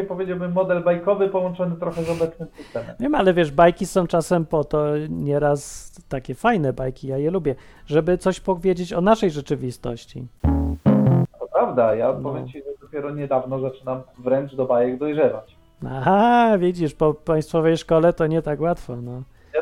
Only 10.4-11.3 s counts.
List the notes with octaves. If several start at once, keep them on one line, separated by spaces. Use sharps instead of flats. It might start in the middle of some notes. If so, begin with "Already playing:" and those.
D#2 C#4
C#3 G#3 A3 C4
C3 F3